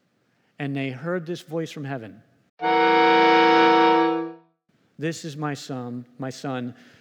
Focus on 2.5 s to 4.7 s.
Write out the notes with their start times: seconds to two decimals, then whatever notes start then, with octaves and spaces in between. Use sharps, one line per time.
2.62 E3 A#4 F#5